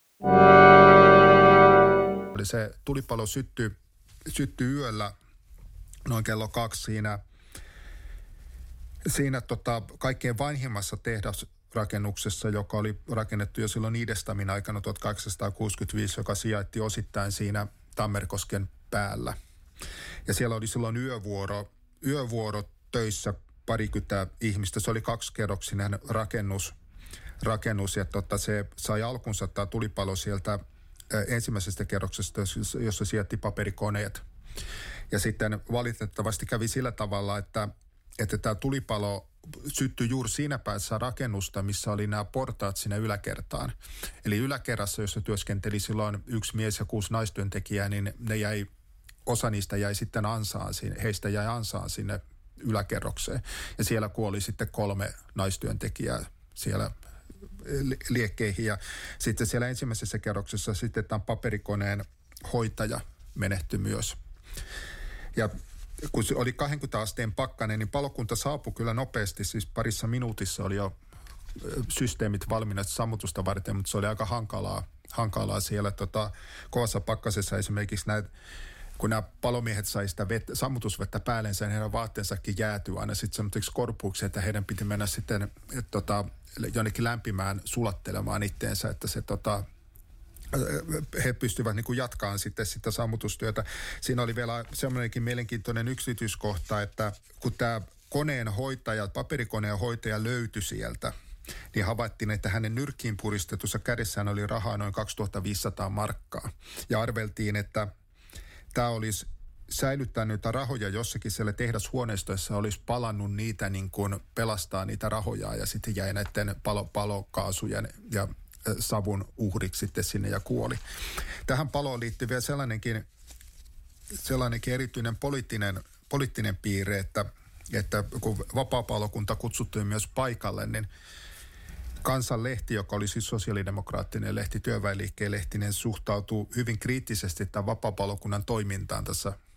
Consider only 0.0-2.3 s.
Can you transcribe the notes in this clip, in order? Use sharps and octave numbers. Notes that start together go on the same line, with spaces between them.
F#1 F#2 G3 F#5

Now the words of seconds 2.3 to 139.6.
Eli se tulipalo syttyi, syttyi yöllä noin kello kaksi siinä, siinä tota, kaikkein vanhimmassa tehdasrakennuksessa, joka oli rakennettu jo silloin Iidestamin aikana 1865, joka sijaitti osittain siinä Tammerkosken päällä. Ja siellä oli silloin yövuoro, yövuoro töissä parikymmentä ihmistä. Se oli kaksikerroksinen rakennus– rakennus ja tota, se sai alkunsa tämä tulipalo sieltä ensimmäisestä kerroksesta, jossa sijoitti paperikoneet. Ja sitten valitettavasti kävi sillä tavalla, että, että tämä tulipalo syttyi juuri siinä päässä rakennusta, missä oli nämä portaat sinne yläkertaan. Eli yläkerrassa, jossa työskenteli silloin yksi mies ja kuusi naistyöntekijää, niin ne jäi, osa niistä jäi sitten ansaan, heistä jäi ansaan sinne yläkerrokseen. Ja siellä kuoli sitten kolme naistyöntekijää siellä liekkeihin. Ja sitten siellä ensimmäisessä kerroksessa sitten tämän paperikoneen hoitaja menehtyi myös. Ja kun se oli 20 asteen pakkanen, niin palokunta saapui kyllä nopeasti, siis parissa minuutissa oli jo systeemit valmiina sammutusta varten, mutta se oli aika hankalaa, hankalaa siellä tota, kovassa pakkasessa esimerkiksi näitä kun nämä palomiehet sai sitä vettä, sammutusvettä päällensä, niin heidän vaatteensakin jäätyi aina sitten semmoisiksi korpuuksi, että heidän piti mennä sitten et, tota, jonnekin lämpimään sulattelemaan itteensä, että se tota, he pystyvät niin jatkaan sitten sitä sammutustyötä. Siinä oli vielä semmoinenkin mielenkiintoinen yksityiskohta, että kun tämä koneen hoitaja, paperikoneen hoitaja löytyi sieltä, niin havaittiin, että hänen nyrkkiin puristetussa kädessään oli rahaa noin 2500 markkaa. Ja arveltiin, että tämä olisi säilyttää niitä rahoja jossakin siellä tehdashuoneistoissa, olisi palannut niitä niin kuin pelastaa niitä rahoja ja sitten jäi näiden palo, palokaasujen ja savun uhriksi sitten sinne ja kuoli. Tähän paloon liittyy vielä sellainenkin, sellainenkin erityinen poliittinen, poliittinen piirre, että, että kun vapaa-palokunta kutsuttiin myös paikalle, niin Kansanlehti, joka oli siis sosiaalidemokraattinen lehti, työväenliikkeen lehtinen, suhtautuu hyvin kriittisesti tämän vapaa-palokunnan toimintaan tässä